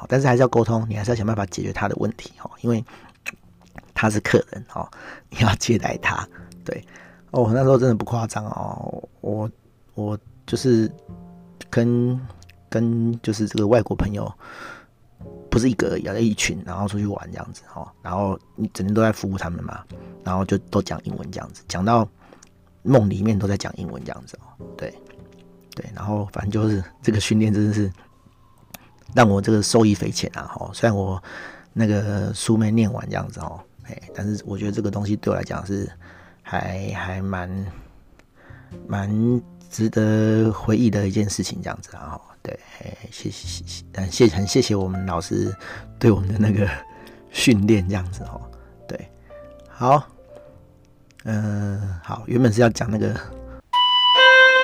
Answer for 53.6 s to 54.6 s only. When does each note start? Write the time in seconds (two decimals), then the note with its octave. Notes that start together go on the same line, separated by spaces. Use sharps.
53.73 B5
54.16 C5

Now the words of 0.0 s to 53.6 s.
但是还是要沟通，你还是要想办法解决他的问题哦，因为他是客人哦，你要接待他。对哦，那时候真的不夸张哦，我我就是跟跟就是这个外国朋友不是一个，要一群，然后出去玩这样子哦，然后你整天都在服务他们嘛，然后就都讲英文这样子，讲到。梦里面都在讲英文这样子哦，对，对，然后反正就是这个训练真的是让我这个受益匪浅啊！哈，虽然我那个书没念完这样子哦，哎，但是我觉得这个东西对我来讲是还还蛮蛮值得回忆的一件事情这样子啊！对，哎，谢谢谢谢，嗯，谢很谢谢我们老师对我们的那个训练这样子哦，对，好。嗯、好，原本是要讲那个